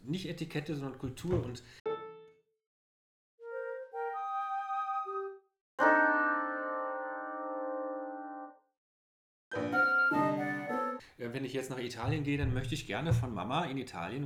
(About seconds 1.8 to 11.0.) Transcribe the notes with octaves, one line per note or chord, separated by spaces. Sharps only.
A4
A#4
C5
A#4 G5
D#6
G4
C4 D4 D#4 A4
A#1 B4 G6
C4 F#5 F6
C2 D3 D#4 D#5 A5
D5 F#5
B3 C4 A4 C#5